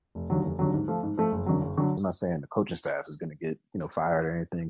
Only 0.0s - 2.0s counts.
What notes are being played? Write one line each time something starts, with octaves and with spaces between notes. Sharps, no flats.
F1
D#2 D3 F#3
F1
D#2 D3 F#3
G#2
F3 A3
G#2
F3 A3
F#1
F#2 D3 F#3
F#1
D3 F#3